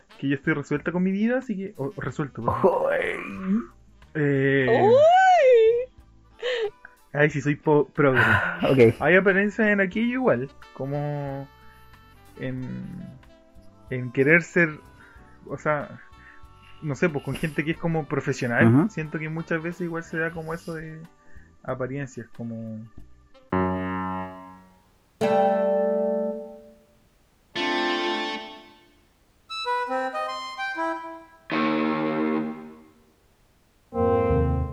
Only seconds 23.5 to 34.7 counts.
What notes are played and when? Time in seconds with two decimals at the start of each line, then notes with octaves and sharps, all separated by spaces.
23.52 F#2
25.21 G3 A3
27.56 A3 C4 D4 F4
29.50 E6
29.66 B4
29.89 C4
30.14 D#5
30.28 C6
30.59 G5
30.77 E4
31.52 D#2 D#3
33.95 F2 G#2 A#3 C4
34.29 D#2 C3